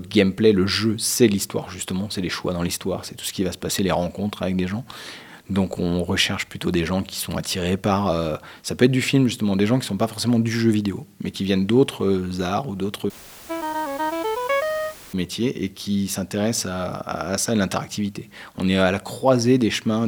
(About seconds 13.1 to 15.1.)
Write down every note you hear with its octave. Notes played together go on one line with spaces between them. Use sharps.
E4
D#4
D#4
C#4
D#4
E4
A4
B4
C#5
D#5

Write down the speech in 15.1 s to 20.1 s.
métiers et qui s'intéressent à, ça, l'interactivité. On est à la croisée des chemins